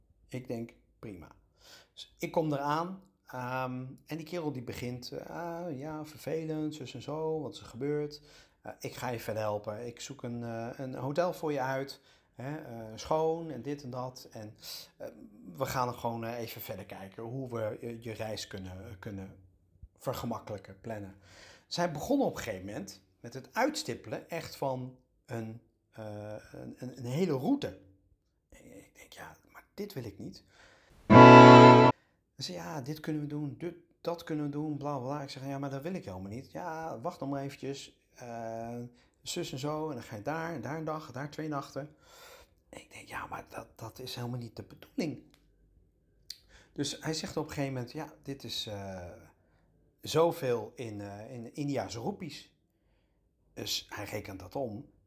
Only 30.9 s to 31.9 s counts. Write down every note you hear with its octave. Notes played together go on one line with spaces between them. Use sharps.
B2 C#4 E4 A4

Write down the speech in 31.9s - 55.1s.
Ze ja, dit kunnen we doen, dit, dat kunnen we doen, bla bla. Ik zeg, ja, maar dat wil ik helemaal niet. Ja, wacht nog maar eventjes. Uh, zus en zo, en dan ga je daar, en daar een dag, daar twee nachten. En ik denk, ja, maar dat, dat is helemaal niet de bedoeling. Dus hij zegt op een gegeven moment, ja, dit is uh, zoveel in, uh, in India's roepies. Dus hij rekent dat om,